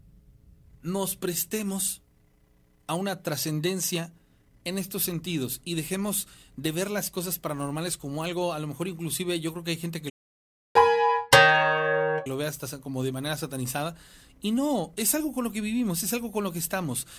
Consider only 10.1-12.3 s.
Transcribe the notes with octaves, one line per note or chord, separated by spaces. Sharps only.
A#4 G#5 B5
D#3 C#5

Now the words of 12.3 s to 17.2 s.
lo ve hasta como de manera satanizada y no, es algo con lo que vivimos, es algo con lo que estamos.